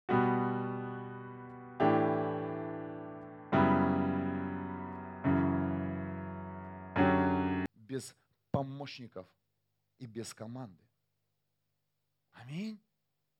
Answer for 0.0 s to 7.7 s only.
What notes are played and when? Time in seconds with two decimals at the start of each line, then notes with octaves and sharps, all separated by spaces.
0.09 B2 G3 B3 F#4
1.80 A2 E3 A3 D4 G4
3.52 F#2 C#3 G3 B3 E4
5.24 F#2 C#3 E3
6.96 F#2 D3 F#3 C#4 G4